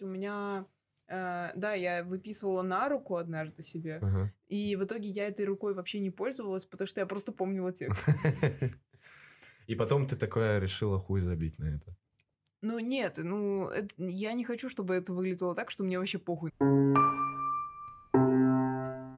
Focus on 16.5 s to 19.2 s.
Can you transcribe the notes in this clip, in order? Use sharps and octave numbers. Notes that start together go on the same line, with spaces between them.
C#3
D6
C3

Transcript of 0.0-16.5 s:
У меня Uh, да, я выписывала на руку однажды себе, uh-huh. и в итоге я этой рукой вообще не пользовалась, потому что я просто помнила текст. И потом ты такое решила хуй забить на это. Ну нет, ну это, я не хочу, чтобы это выглядело так, что мне вообще похуй